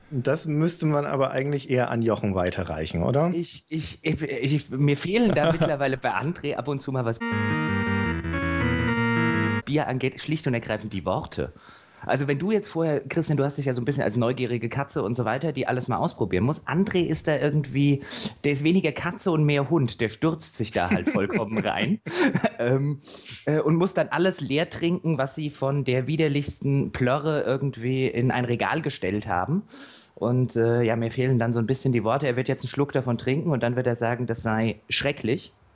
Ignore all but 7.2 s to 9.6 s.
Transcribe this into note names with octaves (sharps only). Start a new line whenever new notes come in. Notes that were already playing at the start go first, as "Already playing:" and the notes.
Already playing: A#3
G#2
D#3
G2
G2
E2
E2
C#4
E2
A#2 B3
A#2
A#3
A#2
E3
G#2